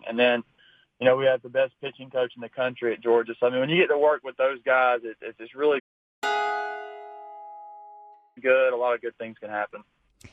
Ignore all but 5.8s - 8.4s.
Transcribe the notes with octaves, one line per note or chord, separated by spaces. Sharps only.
E4 G#4 F5 F#5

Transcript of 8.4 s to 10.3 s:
good. A lot of good things can happen.